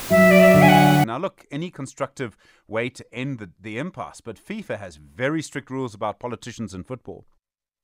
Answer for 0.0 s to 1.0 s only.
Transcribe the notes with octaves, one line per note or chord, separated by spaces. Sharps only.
F#3 E5
D5
E5
D3
G#5
F#5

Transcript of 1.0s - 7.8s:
Now, look, any constructive way to end the, the impasse, but FIFA has very strict rules about politicians in football.